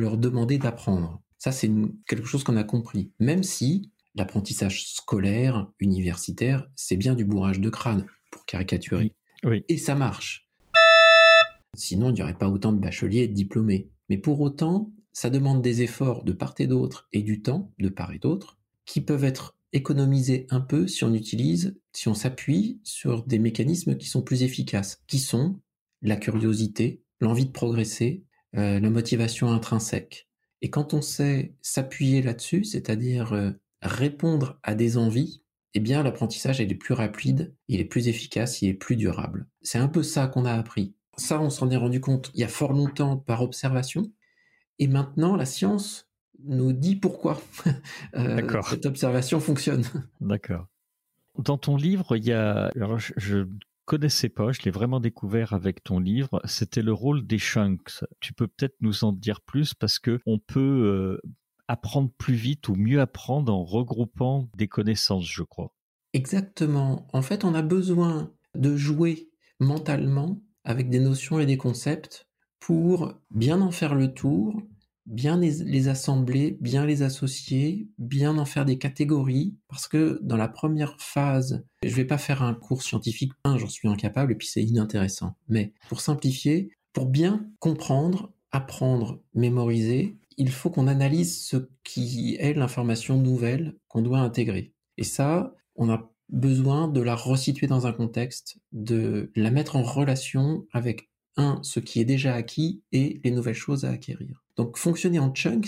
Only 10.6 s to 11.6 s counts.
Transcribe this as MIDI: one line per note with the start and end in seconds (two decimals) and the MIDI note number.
10.75 11.41 76
10.75 11.41 88
10.75 11.41 93